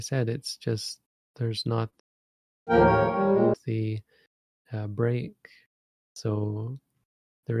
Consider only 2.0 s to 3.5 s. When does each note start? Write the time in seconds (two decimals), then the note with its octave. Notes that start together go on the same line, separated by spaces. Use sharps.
2.69 D#2 A2 F3 A#3 A#4 G5
2.85 C#5
3.13 G3
3.32 A#2 G#3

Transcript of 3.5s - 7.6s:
the uh, break, so there